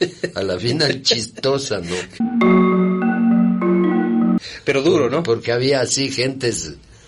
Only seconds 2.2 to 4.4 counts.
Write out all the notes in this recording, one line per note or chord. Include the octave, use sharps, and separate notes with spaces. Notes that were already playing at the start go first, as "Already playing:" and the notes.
Already playing: A#3
F#3 F#4
F#3
A#3
F#3
F#3 F4
D#4
A#3
F#3